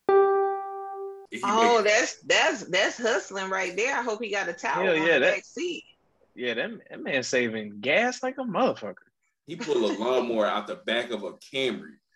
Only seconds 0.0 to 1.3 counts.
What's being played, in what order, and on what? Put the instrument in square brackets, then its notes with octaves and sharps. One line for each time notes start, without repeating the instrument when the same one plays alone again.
[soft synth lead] G4